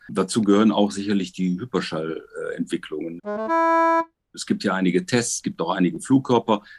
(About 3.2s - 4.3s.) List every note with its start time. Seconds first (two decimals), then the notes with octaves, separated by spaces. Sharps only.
3.25 G#3
3.37 A3
3.48 E4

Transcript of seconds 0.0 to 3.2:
Dazu gehören auch sicherlich die Hyperschallentwicklungen.